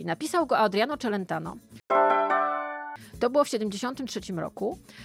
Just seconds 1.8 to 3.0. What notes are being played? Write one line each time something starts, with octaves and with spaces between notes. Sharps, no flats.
G3 D4 C5 E5
E5 G5
D5 F#5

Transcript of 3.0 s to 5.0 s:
To było w 1973 roku.